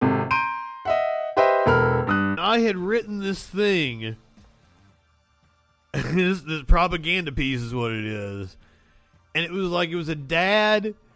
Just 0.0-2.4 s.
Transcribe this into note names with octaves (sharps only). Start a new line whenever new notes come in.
G#1 C3 A4
A#5 C6 G6 D7 D#7
D#5 E5 F#5
G4 B4 C5 D#5 E5 G5
E1 A4 A#4 B5 F6
G2 D#6 F#6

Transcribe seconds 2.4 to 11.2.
I had written this thing this, this propaganda piece is what it is. And it was like it was a dad